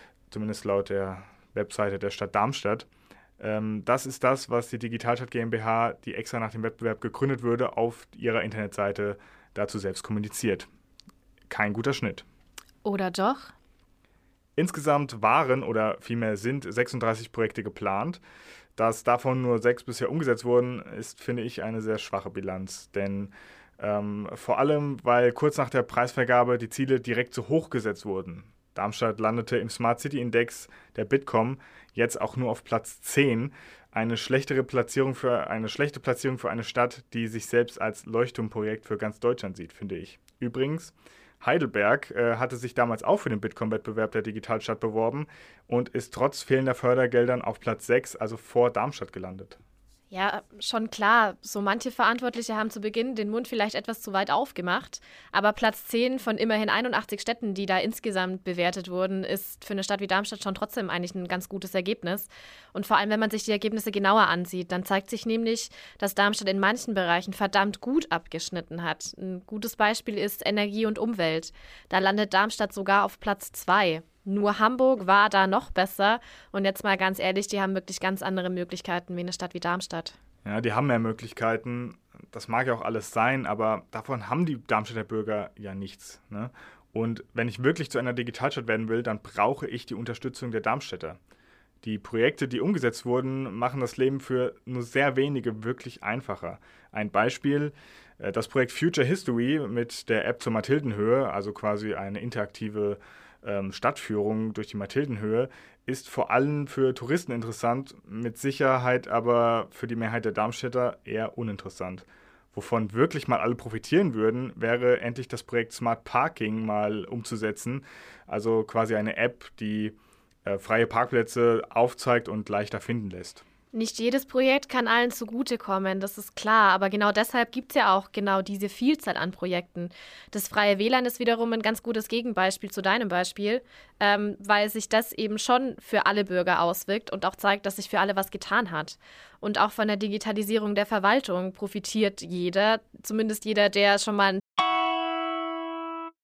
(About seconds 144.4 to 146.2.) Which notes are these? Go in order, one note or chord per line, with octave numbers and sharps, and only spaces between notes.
E4 F#5 C#6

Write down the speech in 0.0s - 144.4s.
zumindest laut der Webseite der Stadt Darmstadt. Ähm, das ist das, was die Digitalstadt GmbH, die extra nach dem Wettbewerb gegründet wurde, auf ihrer Internetseite dazu selbst kommuniziert. Kein guter Schnitt. Oder doch? Insgesamt waren oder vielmehr sind 36 Projekte geplant. Dass davon nur sechs bisher umgesetzt wurden, ist, finde ich, eine sehr schwache Bilanz. Denn ähm, vor allem, weil kurz nach der Preisvergabe die Ziele direkt zu hoch gesetzt wurden. Darmstadt landete im Smart City Index der Bitkom jetzt auch nur auf Platz 10. Eine schlechtere Platzierung für eine schlechte Platzierung für eine Stadt, die sich selbst als Leuchtturmprojekt für ganz Deutschland sieht, finde ich. Übrigens, Heidelberg äh, hatte sich damals auch für den Bitkom-Wettbewerb der Digitalstadt beworben und ist trotz fehlender Fördergeldern auf Platz 6, also vor Darmstadt gelandet. Ja, schon klar. So manche Verantwortliche haben zu Beginn den Mund vielleicht etwas zu weit aufgemacht. Aber Platz 10 von immerhin 81 Städten, die da insgesamt bewertet wurden, ist für eine Stadt wie Darmstadt schon trotzdem eigentlich ein ganz gutes Ergebnis. Und vor allem, wenn man sich die Ergebnisse genauer ansieht, dann zeigt sich nämlich, dass Darmstadt in manchen Bereichen verdammt gut abgeschnitten hat. Ein gutes Beispiel ist Energie und Umwelt. Da landet Darmstadt sogar auf Platz 2. Nur Hamburg war da noch besser. Und jetzt mal ganz ehrlich, die haben wirklich ganz andere Möglichkeiten wie eine Stadt wie Darmstadt. Ja, die haben mehr Möglichkeiten. Das mag ja auch alles sein, aber davon haben die Darmstädter Bürger ja nichts. Ne? Und wenn ich wirklich zu einer Digitalstadt werden will, dann brauche ich die Unterstützung der Darmstädter. Die Projekte, die umgesetzt wurden, machen das Leben für nur sehr wenige wirklich einfacher. Ein Beispiel, äh, das Projekt Future History mit der App zur Mathildenhöhe, also quasi eine interaktive ähm, Stadtführung durch die Mathildenhöhe, ist vor allem für Touristen interessant, mit Sicherheit aber für die Mehrheit der Darmstädter eher uninteressant. Wovon wirklich mal alle profitieren würden, wäre endlich das Projekt Smart Parking mal umzusetzen. Also quasi eine App, die äh, freie Parkplätze aufzeigt und leichter finden lässt. Nicht jedes Projekt kann allen zugutekommen, das ist klar, aber genau deshalb gibt es ja auch genau diese Vielzahl an Projekten. Das freie WLAN ist wiederum ein ganz gutes Gegenbeispiel zu deinem Beispiel, ähm, weil sich das eben schon für alle Bürger auswirkt und auch zeigt, dass sich für alle was getan hat. Und auch von der Digitalisierung der Verwaltung profitiert jeder, zumindest jeder, der schon mal ein